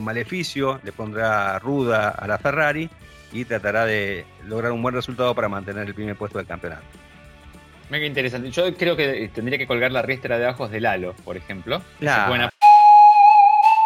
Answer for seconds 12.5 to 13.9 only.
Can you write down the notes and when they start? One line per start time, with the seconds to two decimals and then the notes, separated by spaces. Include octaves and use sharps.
12.62 G#5
13.62 A5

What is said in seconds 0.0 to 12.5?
maleficio, le pondrá ruda a la Ferrari y tratará de lograr un buen resultado para mantener el primer puesto del campeonato. Mega interesante. Yo creo que tendría que colgar la riestra de ojos del halo, por ejemplo. Claro. Buena,